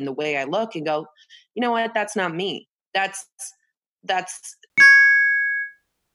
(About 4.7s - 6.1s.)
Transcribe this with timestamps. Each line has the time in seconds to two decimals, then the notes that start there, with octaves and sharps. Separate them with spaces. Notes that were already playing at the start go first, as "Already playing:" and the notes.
4.78 G#6 C#7